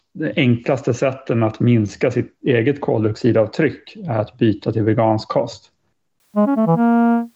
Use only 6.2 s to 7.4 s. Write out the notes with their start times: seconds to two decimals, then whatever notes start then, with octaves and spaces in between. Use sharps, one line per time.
6.36 G#3
6.46 C#4
6.57 A3
6.67 E3
6.77 A#3